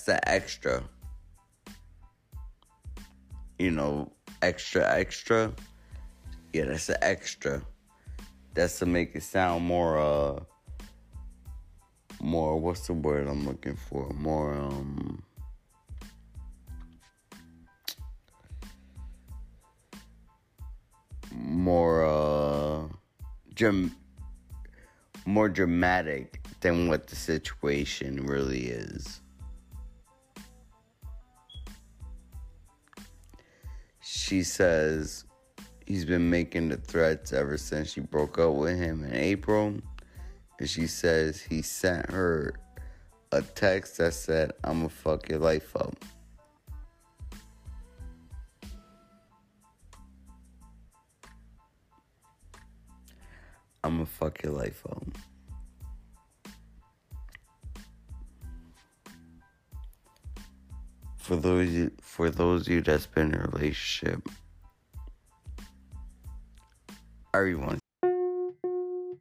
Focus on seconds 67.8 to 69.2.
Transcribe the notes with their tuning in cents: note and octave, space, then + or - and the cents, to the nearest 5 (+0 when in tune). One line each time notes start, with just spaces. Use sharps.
F#4 -45
F#4 -45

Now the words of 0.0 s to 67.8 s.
the extra. You know, extra, extra. Yeah, that's the extra. That's to make it sound more, uh, more, what's the word I'm looking for? More, um, more, uh, gem more dramatic than what the situation really is. She says he's been making the threats ever since she broke up with him in April. And she says he sent her a text that said, I'm gonna fuck your life up. I'm gonna fuck your life up. For those for those of you that's been in a relationship, Everyone